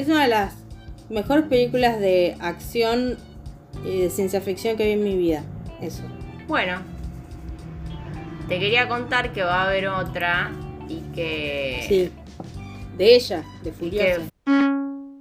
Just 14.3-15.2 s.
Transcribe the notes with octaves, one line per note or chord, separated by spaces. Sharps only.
C#4